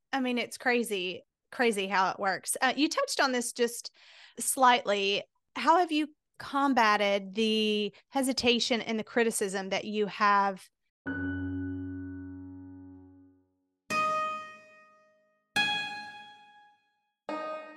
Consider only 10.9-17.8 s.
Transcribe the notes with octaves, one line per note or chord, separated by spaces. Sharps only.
F#2 F#6
D#5
G#5
D#4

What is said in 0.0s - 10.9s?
I mean it's crazy crazy how it works. Uh, you touched on this just slightly. How have you combated the hesitation and the criticism that you have